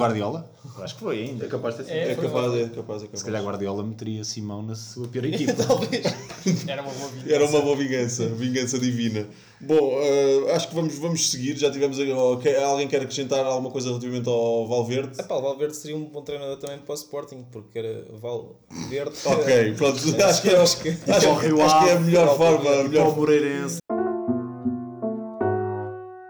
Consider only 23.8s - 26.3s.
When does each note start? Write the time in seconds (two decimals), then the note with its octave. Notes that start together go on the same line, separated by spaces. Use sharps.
23.89 A3 F4
23.98 F#4
24.06 F4
24.28 B2
24.65 B2
25.02 A3
25.41 G#2 F#4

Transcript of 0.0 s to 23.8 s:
Guardiola? Eu acho que foi ainda. É capaz de ter sido. É, É capaz, é capaz, é capaz. Se calhar Guardiola meteria Simão na sua pior equipa. Talvez. Era uma boa vida. Era uma boa vingança, vingança divina. Bom, eh, acho que vamos, vamos seguir. Já tivemos. que- Alguém quer acrescentar alguma coisa relativamente ao Valverde? Epá, o Valverde seria um bom treinador também para o Sporting, porque era Valverde. Ok, pronto. Acho que, Acho que- acho, Rio acho que é a melhor forma. A o melhor, Moreirense